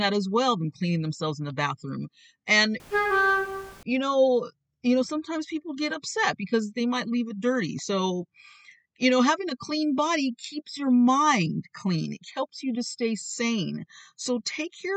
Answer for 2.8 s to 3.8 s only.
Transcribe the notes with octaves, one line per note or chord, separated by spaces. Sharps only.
G#4
G4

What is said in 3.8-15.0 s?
you know, you know, sometimes people get upset because they might leave it dirty. So, you know, having a clean body keeps your mind clean. It helps you to stay sane. So take care